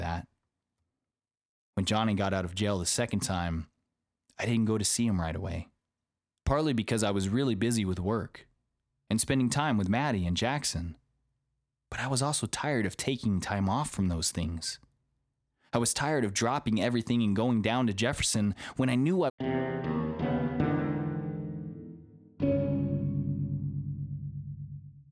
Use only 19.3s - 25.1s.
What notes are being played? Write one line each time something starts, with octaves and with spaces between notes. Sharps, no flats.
E2 C3
D#2
D#2 C#3 B3
E2 G#2 D3 D#3
G1 C#2 A#2 C#4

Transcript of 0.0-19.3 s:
that. When Johnny got out of jail the second time, I didn't go to see him right away. Partly because I was really busy with work and spending time with Maddie and Jackson. But I was also tired of taking time off from those things. I was tired of dropping everything and going down to Jefferson when I knew I